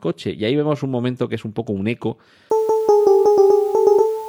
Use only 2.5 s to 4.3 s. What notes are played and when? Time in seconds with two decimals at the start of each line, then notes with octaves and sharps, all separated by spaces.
2.51 A4
2.69 A4
2.89 G#4
3.07 G4
3.26 G#4
3.38 G4
3.50 G#4
3.75 A4
3.87 G#4
3.99 A4